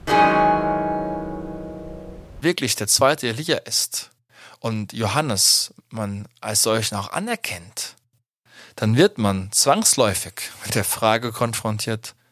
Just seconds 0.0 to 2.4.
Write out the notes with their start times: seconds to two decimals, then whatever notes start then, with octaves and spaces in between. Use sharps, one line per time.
0.07 D#3 E3 F#3 G#3 C#4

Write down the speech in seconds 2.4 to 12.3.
wirklich der zweite Elia ist und Johannes man als solchen auch anerkennt, dann wird man zwangsläufig mit der Frage konfrontiert,